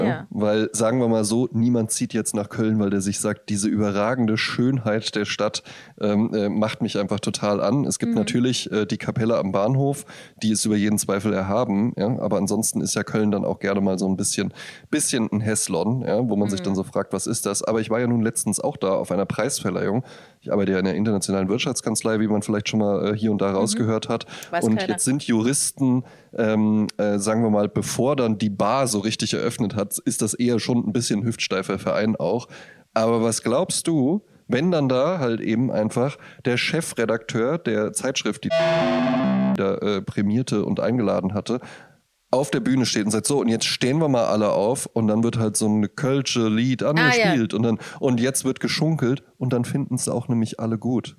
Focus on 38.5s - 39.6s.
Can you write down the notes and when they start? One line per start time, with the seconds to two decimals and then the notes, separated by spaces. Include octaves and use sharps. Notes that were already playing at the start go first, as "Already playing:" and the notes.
Already playing: E3 E5
38.59 F4
38.81 B3
39.03 C4
39.24 G3